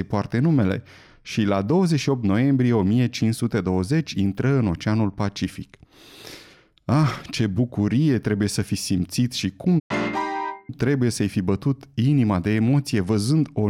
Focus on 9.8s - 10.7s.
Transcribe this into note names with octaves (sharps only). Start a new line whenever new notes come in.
A#1 G3 A3 D4 F4 C7
D#4 G4 G5 A#5 B5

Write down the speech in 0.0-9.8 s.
poarte numele, și la 28 noiembrie 1520 intră în Oceanul Pacific. Ah, ce bucurie trebuie să fi simțit și cum